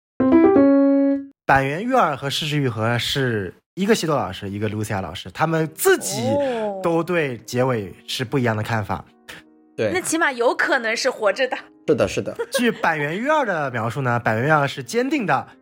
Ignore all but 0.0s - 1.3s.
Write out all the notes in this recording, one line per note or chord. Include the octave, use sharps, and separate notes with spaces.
C4
E4
G4
C#4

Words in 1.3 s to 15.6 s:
板垣育二和失之愈合是一个西多老师，一个 Lucia 老师，他们自己哦都对结尾是不一样的看法。对那对，起码有可能是活着的。是的，是的， 据板垣育二的描述呢，板垣育二是坚定的